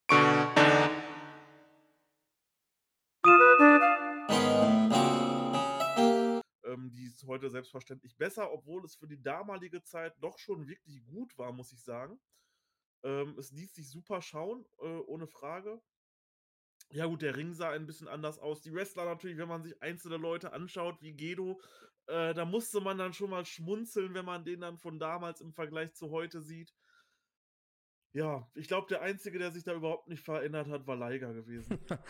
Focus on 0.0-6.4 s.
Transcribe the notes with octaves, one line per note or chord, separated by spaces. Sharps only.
B2 D3 C#6 D7
E2 D3 D4 D#4
F4 D#6 D#7 E7
B4
D4
F5
G#2 D#3 B3 C#4 C6 D6
A2
A#1 C#3 C4 F#4 D6
C#3
E5
A#3 G4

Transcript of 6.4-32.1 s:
Ähm, die ist heute selbstverständlich besser, obwohl es für die damalige Zeit doch schon wirklich gut war, muss ich sagen. Ähm, es ließ sich super schauen, äh, ohne Frage. Ja gut, der Ring sah ein bisschen anders aus. Die Wrestler natürlich, wenn man sich einzelne Leute anschaut, wie Gedo, äh, da musste man dann schon mal schmunzeln, wenn man den dann von damals im Vergleich zu heute sieht. Ja, ich glaube, der Einzige, der sich da überhaupt nicht verändert hat, war Leiger gewesen.